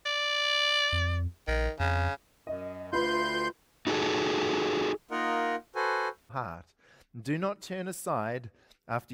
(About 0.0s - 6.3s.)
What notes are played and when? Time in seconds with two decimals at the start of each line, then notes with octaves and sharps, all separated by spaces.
0.06 D5
0.92 F2
1.48 A#1 D#3
1.80 F2 C#3
2.47 F#2 D#5
2.93 D2 F4 B4 C6 G6
3.87 D#4 F#4 G#4 A4
5.11 A#3 D#4 F4 A#4 D#5 F#5
5.75 F#4 A4 B4 C5 G#5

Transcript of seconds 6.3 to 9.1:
heart. Do not turn aside after